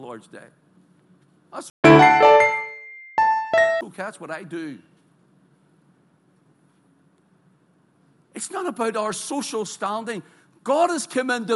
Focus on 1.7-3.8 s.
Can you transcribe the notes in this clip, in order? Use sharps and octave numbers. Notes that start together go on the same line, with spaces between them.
D2 D3 E4 A4 D7
F#5 A5 C7
A4 D5 A5
C7
A5
E5 A#6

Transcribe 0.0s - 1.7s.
Lord's Day. That's